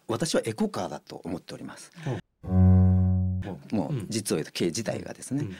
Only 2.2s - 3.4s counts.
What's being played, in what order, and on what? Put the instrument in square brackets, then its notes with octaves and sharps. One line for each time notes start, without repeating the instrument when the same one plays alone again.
[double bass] F#2